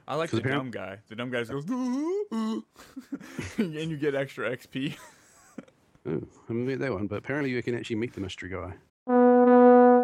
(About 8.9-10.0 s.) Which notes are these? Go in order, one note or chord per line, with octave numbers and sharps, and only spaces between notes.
B3
B3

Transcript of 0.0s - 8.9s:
I like the dumb guy. The dumb guy just goes, "Doo-doo," and you get extra XP. Oh, I haven't met that one, but apparently you can actually meet the mystery guy